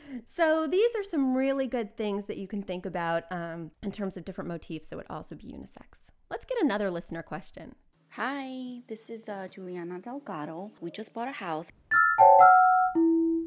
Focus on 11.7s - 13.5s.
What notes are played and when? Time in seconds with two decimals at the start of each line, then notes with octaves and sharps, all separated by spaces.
11.91 E6 F6 A6
12.18 C5 C#5 F#5 G5 A5
12.39 F#5 E6 F6
12.95 E4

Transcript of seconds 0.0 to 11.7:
So these are some really good things that you can think about um, in terms of different motifs that would also be unisex. Let's get another listener question. Hi, this is uh, Juliana Delgado. We just bought a house.